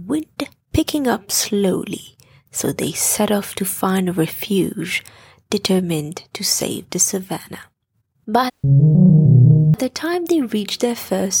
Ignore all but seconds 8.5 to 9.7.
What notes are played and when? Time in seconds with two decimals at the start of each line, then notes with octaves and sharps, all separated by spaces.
8.64 C#3
8.79 D#3
8.95 F#3
9.09 D#3
9.25 B2
9.45 D#3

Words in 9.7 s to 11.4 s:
the time they reached their first